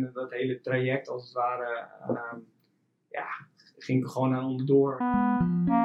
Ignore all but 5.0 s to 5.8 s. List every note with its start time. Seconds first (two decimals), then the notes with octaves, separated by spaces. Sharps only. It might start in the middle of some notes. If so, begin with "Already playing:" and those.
Already playing: B3
5.14 G#3
5.40 F3
5.67 A#3 C#4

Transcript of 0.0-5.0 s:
En dat hele traject als het ware, ehm, ja, ging ik gewoon aan onderdoor.